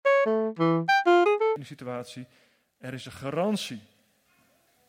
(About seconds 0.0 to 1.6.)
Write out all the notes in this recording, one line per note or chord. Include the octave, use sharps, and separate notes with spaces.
C#5
A3
E3
G5
F4
G#4
A4